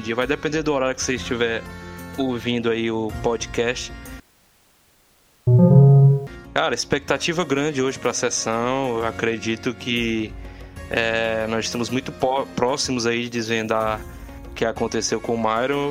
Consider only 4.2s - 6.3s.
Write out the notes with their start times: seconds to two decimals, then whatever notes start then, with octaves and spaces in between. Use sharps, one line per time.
5.47 B2
5.58 F3
5.70 C#3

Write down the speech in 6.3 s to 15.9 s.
Cara, expectativa grande hoje para a sessão. Eu acredito que é, nós estamos muito próximos aí de desvendar o que aconteceu com o Myron.